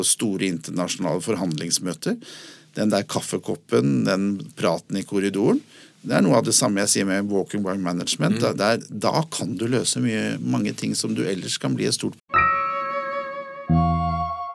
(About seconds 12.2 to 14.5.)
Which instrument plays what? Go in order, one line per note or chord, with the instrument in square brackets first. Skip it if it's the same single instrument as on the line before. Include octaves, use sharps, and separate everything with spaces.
[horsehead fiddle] C#5 [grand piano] D#6 A#6 D7 [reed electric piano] E6
[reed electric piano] E2 [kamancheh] F5 C#6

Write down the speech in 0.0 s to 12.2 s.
store internasjonale forhandlingsmøter. Den der kaffekoppen, den praten i korridoren. Det er noe av det samme jeg sier med walking by management. Mm. Der, da kan du løse mye, mange ting som du ellers kan bli et stort